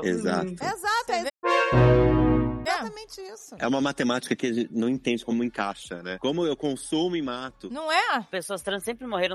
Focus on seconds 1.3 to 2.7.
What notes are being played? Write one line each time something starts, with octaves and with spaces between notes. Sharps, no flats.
F4 A#4 C5 C#5
A1 B2 D#4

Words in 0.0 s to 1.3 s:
Exato. Uhum. Exato, é vê?